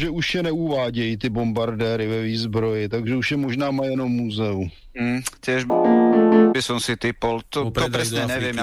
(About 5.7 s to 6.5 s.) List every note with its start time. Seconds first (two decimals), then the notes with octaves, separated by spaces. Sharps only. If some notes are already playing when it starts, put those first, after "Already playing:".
Already playing: F3 G#3 B3 D4
5.84 A#3
6.13 A3
6.32 A3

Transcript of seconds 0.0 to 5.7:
že už je neuvádějí ty bombardéry ve výzbroji, takže už je možná má jenom muzeu. Mm, tiež